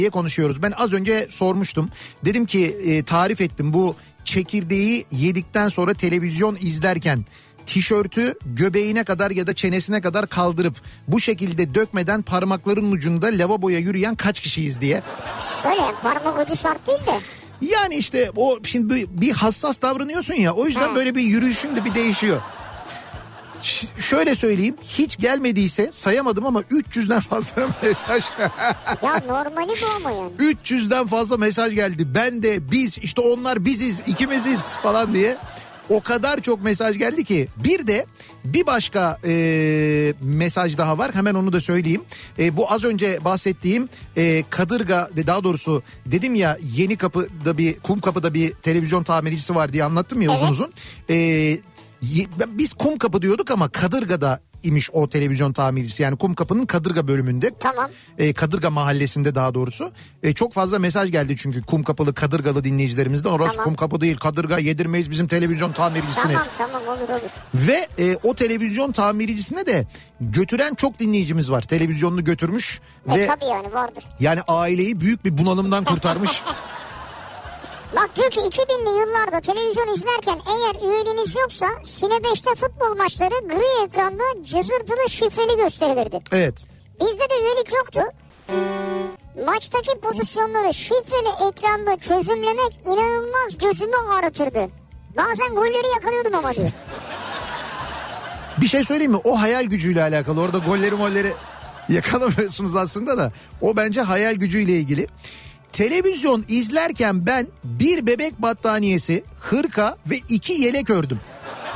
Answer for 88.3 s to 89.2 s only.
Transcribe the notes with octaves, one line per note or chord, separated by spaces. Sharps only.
G3 F#4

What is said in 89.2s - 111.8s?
Maçtaki pozisyonları şifreli ekranda çözümlemek inanılmaz gözümü ağrıtırdı. Bazen golleri yakalıyordum ama diyor. Bir şey söyleyeyim mi? O hayal gücüyle alakalı. Orada golleri molleri yakalamıyorsunuz aslında da. O bence hayal gücüyle ilgili. Televizyon izlerken ben bir bebek battaniyesi, hırka ve iki yelek ördüm.